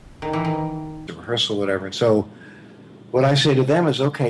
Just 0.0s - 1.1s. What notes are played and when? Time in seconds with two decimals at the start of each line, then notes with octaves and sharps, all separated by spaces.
0.22 D#3
0.33 E3
0.45 D#3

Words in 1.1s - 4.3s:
a rehearsal, whatever." And so, what I say to them is, "Okay,